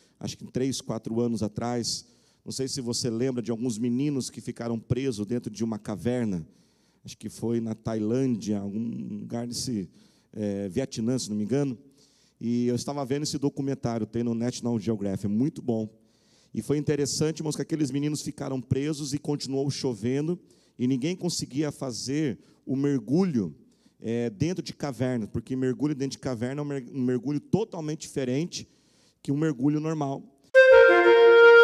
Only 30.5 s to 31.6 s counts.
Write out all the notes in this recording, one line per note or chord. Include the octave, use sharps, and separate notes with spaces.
C5
A#4
F4
A#4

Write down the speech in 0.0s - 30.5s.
acho que três, quatro anos atrás. Não sei se você lembra de alguns meninos que ficaram presos dentro de uma caverna. Acho que foi na Tailândia, algum lugar desse é, Vietnã, se não me engano. E eu estava vendo esse documentário, tem no National Geographic, é muito bom. E foi interessante, mas que aqueles meninos ficaram presos e continuou chovendo, e ninguém conseguia fazer o mergulho é, dentro de caverna, porque mergulho dentro de caverna é um mergulho totalmente diferente que um mergulho normal.